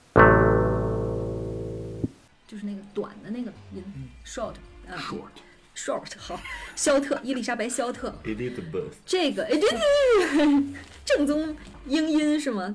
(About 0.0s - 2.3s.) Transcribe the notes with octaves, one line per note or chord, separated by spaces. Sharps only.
A1 C3 F#3 A3